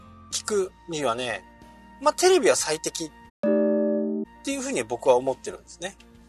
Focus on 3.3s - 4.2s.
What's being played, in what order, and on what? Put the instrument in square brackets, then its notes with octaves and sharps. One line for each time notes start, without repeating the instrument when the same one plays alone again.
[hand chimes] A3 D#4 G4 D5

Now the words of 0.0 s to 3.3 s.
聞くにはね、まあ、テレビは最適っ